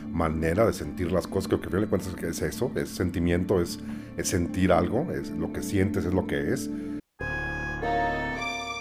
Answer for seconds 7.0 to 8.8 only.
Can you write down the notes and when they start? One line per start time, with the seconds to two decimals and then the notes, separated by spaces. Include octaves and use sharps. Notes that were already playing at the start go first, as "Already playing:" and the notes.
7.21 D1 C5 G#5
7.82 A#3 D#4 A4 C#5 D#6
8.36 A#5 D6